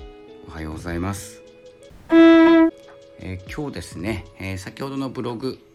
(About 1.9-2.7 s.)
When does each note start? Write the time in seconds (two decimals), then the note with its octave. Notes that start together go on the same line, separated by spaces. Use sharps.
2.12 E4